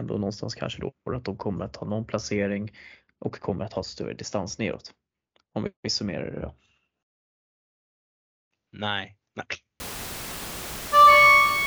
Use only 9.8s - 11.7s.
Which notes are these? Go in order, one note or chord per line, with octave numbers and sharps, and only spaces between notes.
D5
C#6